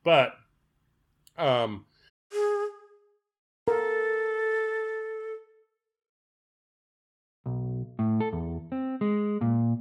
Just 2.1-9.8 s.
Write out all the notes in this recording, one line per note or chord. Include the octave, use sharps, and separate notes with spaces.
G#4
A4 A#4
B1
A2
A4
E2
C4
G#3
A#2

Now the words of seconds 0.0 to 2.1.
But um,